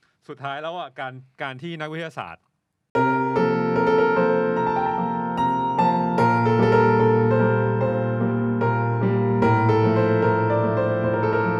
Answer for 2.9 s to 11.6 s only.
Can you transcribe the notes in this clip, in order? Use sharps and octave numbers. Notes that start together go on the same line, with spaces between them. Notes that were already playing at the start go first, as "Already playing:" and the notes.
C3 A#4
F3 A#3 A4
C3 A#4
A4
A#4
F3 A#3 C5
C3 A#5
A5
G5
A5
F3 A#3
C3 A#5
F3 A#3 A5
A#2 A#4
A4
G3 A#3 A4
A#4
A#2 A4
C5
G3 A#3 A#4
A#2 C5
G3 A#3
A#2 A#4
G3 A#3
A2 A#4
A4
F3 A3
C5
A2 A#4
D5
F3 A3
C5
A2 C5
A#4
A4
A#4
F3